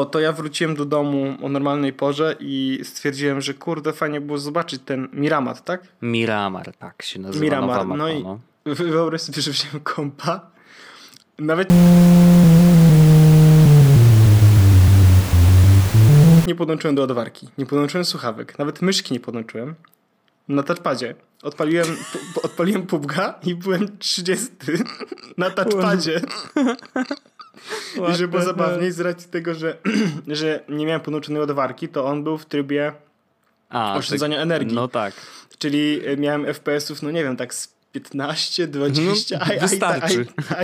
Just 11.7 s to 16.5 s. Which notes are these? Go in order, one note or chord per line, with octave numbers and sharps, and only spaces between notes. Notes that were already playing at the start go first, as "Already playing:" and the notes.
Already playing: F3
E3
F3
E3
D#3
D3
C#3
A#2
A2
G#2
G#2
G2
F#2
G2
F#2
F2
F#2
G2
A2
D3
E3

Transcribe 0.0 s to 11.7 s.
to ja wróciłem do domu o normalnej porze i stwierdziłem, że kurde, fajnie było zobaczyć ten Miramat, tak? Miramar, tak się nazywa Miramar, mapa, no i no. Wyobraź sobie, że wziąłem kompa, nawet